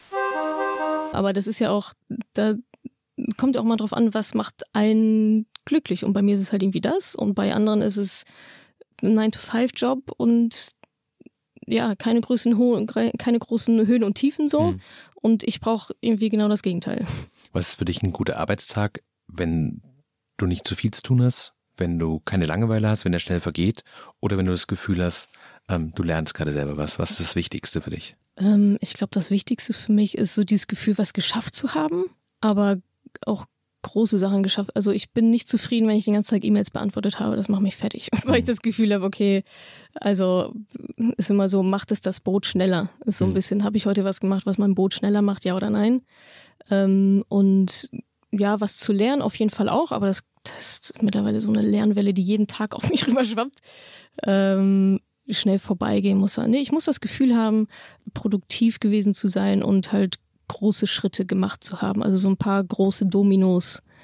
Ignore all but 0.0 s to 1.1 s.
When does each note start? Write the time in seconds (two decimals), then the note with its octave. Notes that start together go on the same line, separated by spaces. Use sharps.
0.12 G4 C5
0.34 D#4
0.57 G4 C5
0.79 D#4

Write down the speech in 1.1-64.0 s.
Aber das ist ja auch, da kommt ja auch mal drauf an, was macht einen glücklich. Und bei mir ist es halt irgendwie das. Und bei anderen ist es ein 9-to-5-Job und ja, keine großen, keine großen Höhen und Tiefen so. Mhm. Und ich brauche irgendwie genau das Gegenteil. Was ist für dich ein guter Arbeitstag, wenn du nicht zu viel zu tun hast, wenn du keine Langeweile hast, wenn der schnell vergeht oder wenn du das Gefühl hast, ähm, du lernst gerade selber was. Was ist das Wichtigste für dich? Ähm, ich glaube, das Wichtigste für mich ist so dieses Gefühl, was geschafft zu haben, aber auch große Sachen geschafft. Also ich bin nicht zufrieden, wenn ich den ganzen Tag E-Mails beantwortet habe. Das macht mich fertig, weil ich das Gefühl habe, okay, also ist immer so, macht es das Boot schneller. Ist so ein mhm. bisschen, habe ich heute was gemacht, was mein Boot schneller macht, ja oder nein? Ähm, und ja, was zu lernen auf jeden Fall auch, aber das, das ist mittlerweile so eine Lernwelle, die jeden Tag auf mich rüberschwappt. Ähm, schnell vorbeigehen muss. Nee, ich muss das Gefühl haben, produktiv gewesen zu sein und halt große Schritte gemacht zu haben, also so ein paar große Dominos